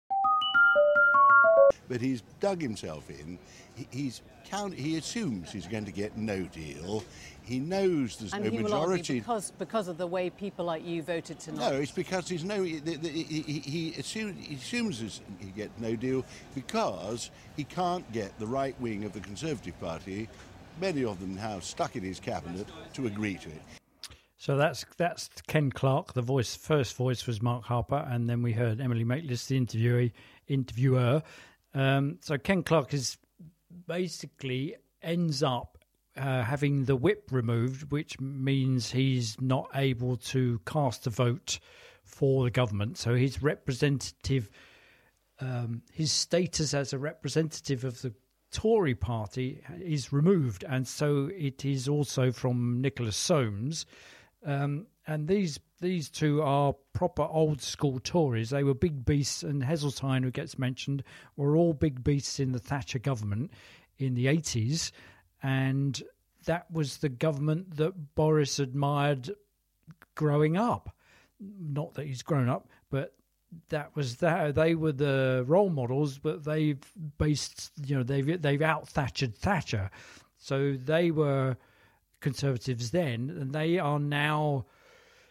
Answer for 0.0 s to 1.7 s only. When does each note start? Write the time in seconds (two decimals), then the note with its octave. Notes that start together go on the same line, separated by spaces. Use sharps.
0.10 G5
0.24 D#6
0.41 F#7
0.54 F6
0.75 D5
0.95 F6
1.14 C#6
1.30 F6
1.44 E5
1.57 C#5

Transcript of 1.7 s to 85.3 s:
but he's dug himself in. He, he's count, he assumes he's going to get no deal. He knows there's and no he will majority. because, because of the way people like you voted tonight. No, it's because there's no. He, he, he, assumes, he assumes he gets no deal because he can't get the right wing of the Conservative Party, many of them now stuck in his cabinet, to agree to it. So that's that's Ken Clarke. The voice, first voice was Mark Harper, and then we heard Emily Maitlis, the interviewee, interviewer. Um, so Ken Clarke is basically ends up uh, having the whip removed, which means he's not able to cast a vote for the government. So his representative, um, his status as a representative of the Tory party is removed, and so it is also from Nicholas Soames. Um, and these these two are proper old school Tories. They were big beasts, and Heseltine, who gets mentioned, were all big beasts in the Thatcher government in the eighties, and that was the government that Boris admired growing up. Not that he's grown up, but that was that they were the role models, but they've based you know they've they've out Thatchered Thatcher, so they were conservatives then, and they are now